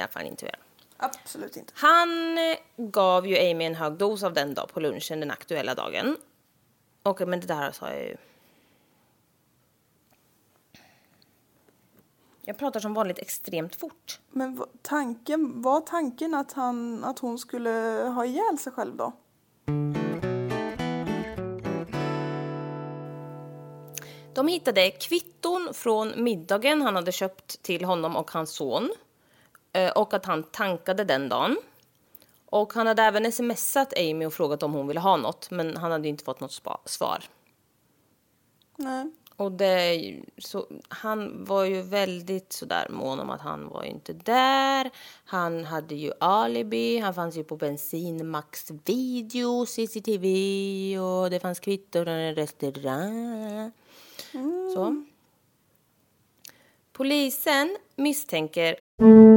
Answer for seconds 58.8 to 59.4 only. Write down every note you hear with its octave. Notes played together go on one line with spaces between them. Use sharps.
A3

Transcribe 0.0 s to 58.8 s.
alla fall inte att göra. Absolut inte. Han gav ju Amy en hög dos av den dag på lunchen den aktuella dagen. Och men det där sa jag ju. Jag pratar som vanligt extremt fort. Men tanken, var tanken att, han, att hon skulle ha ihjäl sig själv då? De hittade kvitton från middagen han hade köpt till honom och hans son. Eh, Och att han tankade den dagen. Och han hade även smsat Amy och frågat om hon ville ha något. Men han hade inte fått något svar. Nej. Och det, så, han var ju väldigt sådär mån om att han var ju inte där. Han hade ju alibi, han fanns ju på bensinmax video, CCTV och det fanns kvitton och en restaurang. Så. Polisen misstänker